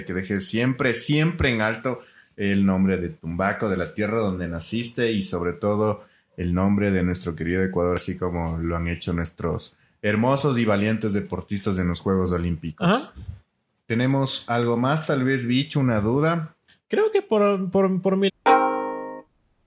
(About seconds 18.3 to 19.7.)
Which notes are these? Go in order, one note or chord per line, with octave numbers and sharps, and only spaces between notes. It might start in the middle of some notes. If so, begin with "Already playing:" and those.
D#3 G#3 C4 A#4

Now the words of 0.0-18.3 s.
y que dejes siempre, siempre en alto el nombre de Tumbaco, de la tierra donde naciste y sobre todo el nombre de nuestro querido Ecuador, así como lo han hecho nuestros hermosos y valientes deportistas en los Juegos Olímpicos. Ajá. Tenemos algo más, tal vez, Bicho, una duda. Creo que por, por, por mi